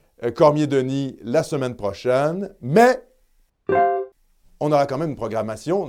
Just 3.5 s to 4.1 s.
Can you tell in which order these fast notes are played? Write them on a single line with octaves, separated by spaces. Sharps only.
G4 C5 F5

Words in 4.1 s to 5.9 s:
on aura quand même une programmation,